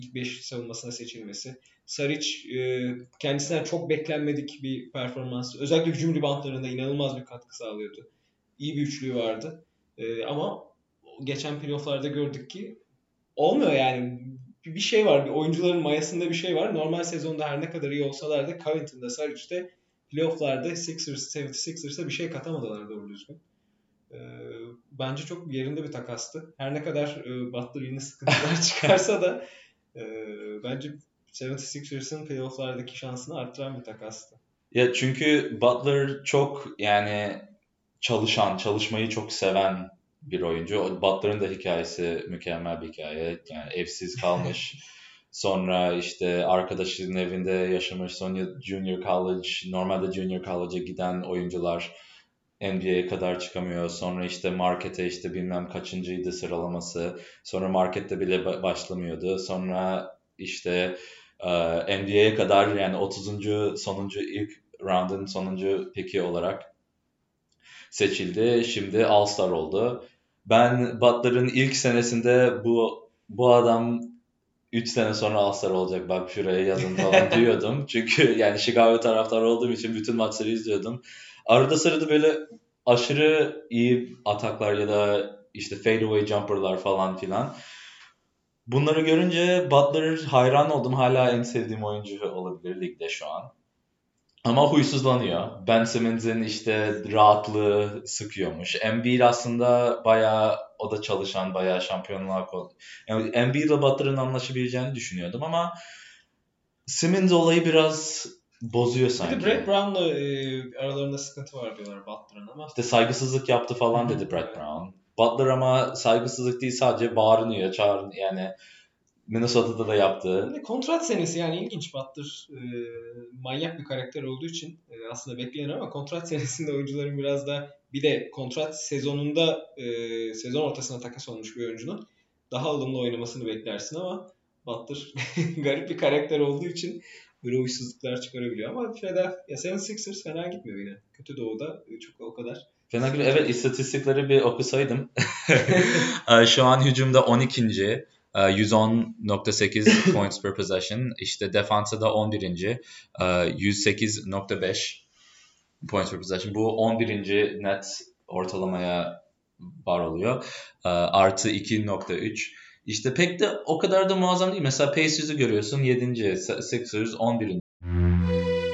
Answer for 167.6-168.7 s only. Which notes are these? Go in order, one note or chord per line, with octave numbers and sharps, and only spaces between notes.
F2
B4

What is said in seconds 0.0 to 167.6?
ilk 5 savunmasına seçilmesi. Saric e, kendisinden çok beklenmedik bir performans. Özellikle hücum reboundlarında inanılmaz bir katkı sağlıyordu. İyi bir üçlüğü vardı. E, ama geçen playofflarda gördük ki olmuyor yani. Bir bir şey var. Bir oyuncuların mayasında bir şey var. Normal sezonda her ne kadar iyi olsalar da Covington'da, Saric'te playofflarda Sixers, 76ers'a bir şey katamadılar doğru düzgün. Ee, bence çok yerinde bir takastı. Her ne kadar e, Butler yine sıkıntılar çıkarsa da e, bence 76ers'ın playofflardaki şansını arttıran bir takastı. Ya çünkü Butler çok yani çalışan, çalışmayı çok seven bir oyuncu. Butler'ın da hikayesi mükemmel bir hikaye. Yani evsiz kalmış. Sonra işte arkadaşının evinde yaşamış. Sonra junior college, normalde junior college'a giden oyuncular NBA'ye kadar çıkamıyor. Sonra işte markete işte bilmem kaçıncıydı sıralaması. Sonra markette bile ba- başlamıyordu. Sonra işte e, NBA'ye kadar yani 30. sonuncu ilk round'un sonuncu piki olarak seçildi. Şimdi All-Star oldu. Ben Butler'ın ilk senesinde bu bu adam 3 sene sonra All-Star olacak bak şuraya yazın falan diyordum. Çünkü yani Chicago taraftarı olduğum için bütün maçları izliyordum. Arada sırada böyle aşırı iyi ataklar ya da işte fadeaway jumperlar falan filan. Bunları görünce Butler hayran oldum. Hala en sevdiğim oyuncu olabilir ligde şu an. Ama huysuzlanıyor. Ben Simmons'in işte rahatlığı sıkıyormuş. Embiid aslında bayağı o da çalışan, bayağı şampiyonluğa kol. Yani Embiid ile Butler'ın anlaşabileceğini düşünüyordum ama Simmons olayı biraz bozuyor Bir sanki. de Brett Brown'la e, aralarında sıkıntı var diyorlar Butler'ın ama İşte saygısızlık yaptı falan dedi Brett Brown. Butler ama saygısızlık değil sadece bağırınıyor, çağırın yani Minnesota'da da yaptı. Hani kontrat senesi yani ilginç Butler e, manyak bir karakter olduğu için e, aslında beklenir ama kontrat senesinde oyuncuların biraz da bir de kontrat sezonunda e, sezon ortasına takas olmuş bir oyuncunun daha alımlı oynamasını beklersin ama Butler garip bir karakter olduğu için böyle uysuzluklar çıkarabiliyor ama Philadelphia 76ers fena gitmiyor yine. Kötü doğuda e, çok o kadar. Fena gibi evet istatistikleri bir okusaydım. Şu an hücumda 12. e, 110.8 points per possession. İşte defansa da 11. e, 108.5 points per possession. Bu 11. net ortalamaya var oluyor. E, Artı 2.3. İşte pek de o kadar da muazzam değil. Mesela Pacers'ı görüyorsun 7. Sixers 11.